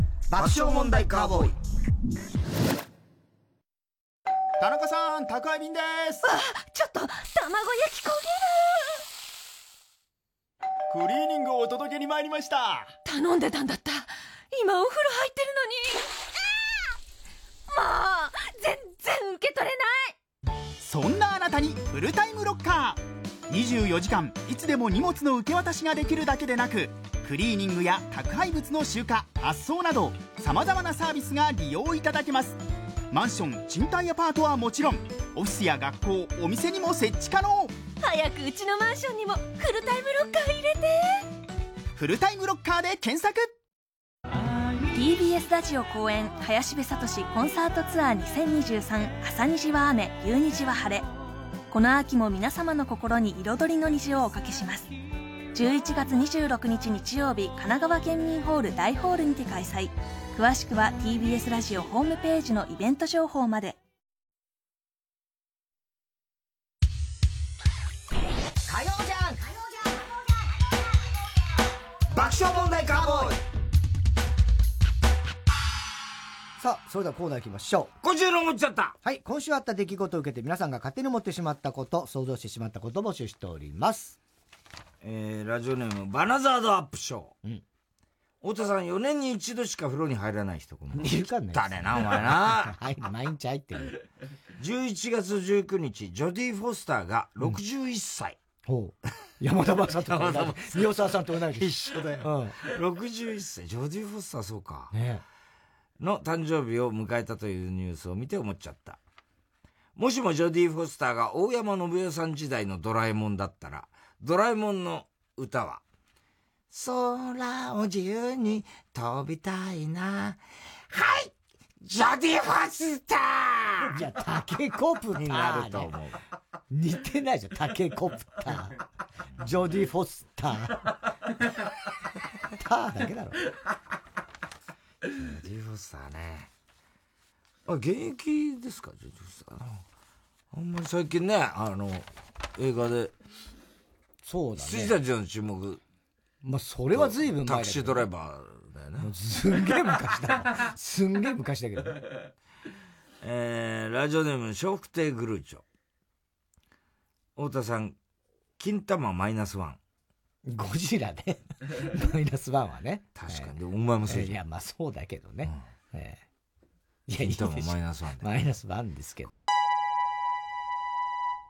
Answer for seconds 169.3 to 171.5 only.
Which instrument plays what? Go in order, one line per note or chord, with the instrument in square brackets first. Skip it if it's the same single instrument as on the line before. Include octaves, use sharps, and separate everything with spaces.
[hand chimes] G#5 [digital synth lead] B5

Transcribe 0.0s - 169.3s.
爆笑問題カーボーイ田中さん宅配便です。あちょっと卵焼き焦げる。クリーニングをお届けに参りました。頼んでたんだった。今お風呂入ってるのに。もう全然受け取れない。そんなあなたにフルタイムロッカー。24時間いつでも荷物の受け渡しができるだけでなく クリーニングや宅配物の集荷発送などさまざまなサービスが利用いただけますマンション賃貸アパートはもちろんオフィスや学校お店にも設置可能。早くうちのマンションにもフルタイムロッカー入れて。フルタイムロッカーで検索。TBS ラジオ公演林部聡コンサートツアー2023朝虹は雨夕虹は晴れ。この秋も皆様の心に彩りの虹をおかけします 11月26日日曜日神奈川県民ホール大ホールにて開催。詳しくは TBS ラジオホームページのイベント情報まで。火曜じゃん。爆笑問題カーボーイ。さあ、それではコーナー行きましょう。今週の思っちゃった。はい、今週あった出来事を受けて皆さんが勝手に思ってしまったこと、想像してしまったことを募集しております。えー、ラジオネーム、バナザードアップショー。うん。太田さん、4年に一度しか風呂に入らない人かも。いるかね。だねな、お前な。はい、毎日入ってる。11月19日、ジョディ・フォスターが61歳。うん、ほう。山田正人と同じ。宮沢さんと同じ。一緒だよ。うん。61歳。ジョディ・フォスター、そうか。ねの誕生日を迎えたというニュースを見て思っちゃった。もしもジョディ・フォスターが大山信代さん時代のドラえもんだったら、ドラえもんの歌は、空を自由に飛びたいな。はいジョディ・フォスターいや、タケコプター、になると思う。似てないじゃん、タケコプター。ジョディ・フォスター。ターだけだろ。ジョディ・フォスターね。あ、現役ですか、ジョディ・フォスター。あんまり最近ね、あの、映画で。そうだね。羊たちの注目。まあ、それは随分前タクシードライバーだよね。すんげえ昔だ。すんげえ昔だけど。えー、ラジオネーム、笑福亭グルーチョ。太田さん、金玉マイナスワン。ゴジラね。マイナスワンはね。確かに。お前もそういや、まあそうだけどね。えいや、いいでマイナスワンマイナスワンですけど。